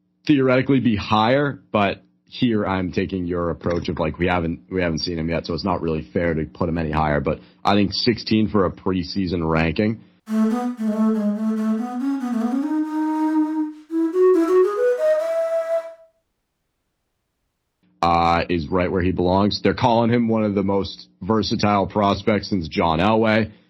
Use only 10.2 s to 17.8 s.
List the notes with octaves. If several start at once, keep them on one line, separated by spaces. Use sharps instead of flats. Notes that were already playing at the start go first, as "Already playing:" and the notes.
A3
B3
A3
G#3
A3
G#3
A3
A3
B3
C#4
B3
A3
B3
C#4
D#4
D#4
E4
F#4
E4
F#4
G#4
B4
D#5
E5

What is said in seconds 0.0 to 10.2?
theoretically be higher, but here I'm taking your approach of like we haven't we haven't seen him yet, so it's not really fair to put him any higher. But I think 16 for a preseason ranking